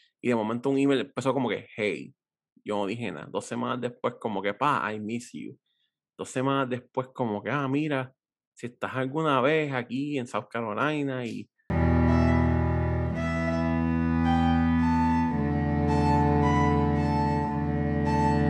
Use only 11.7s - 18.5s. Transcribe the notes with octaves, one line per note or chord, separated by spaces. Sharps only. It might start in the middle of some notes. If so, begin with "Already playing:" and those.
Already playing: E2 B2 G3
E5
E2 E3 B3 E5
G5
A5
E2 D3 A3
A5
B5
A5
E2 D3 A3
A5